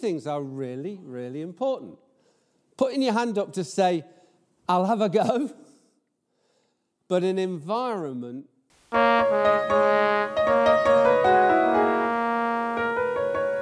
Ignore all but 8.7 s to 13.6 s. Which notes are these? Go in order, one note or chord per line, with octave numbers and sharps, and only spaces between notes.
A#3 C#5
C#5
G#3
D#5
G#3 C#5
D#5
A#3 C#5
D#5
A#3 C#5
B4
G#3 F#4
E4
A#3
G#4
A#4
B4
C#5
C#5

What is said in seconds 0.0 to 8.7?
things are really, really important. Putting your hand up to say, I'll have a go, but an environment